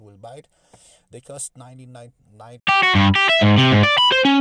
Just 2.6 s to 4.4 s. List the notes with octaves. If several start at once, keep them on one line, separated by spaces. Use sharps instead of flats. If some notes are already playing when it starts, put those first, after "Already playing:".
G4
F#4
G2
G4
E5
G#2
C3
G#2
D5
B5
C5
C#4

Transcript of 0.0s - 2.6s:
will buy it. They cost ninety nine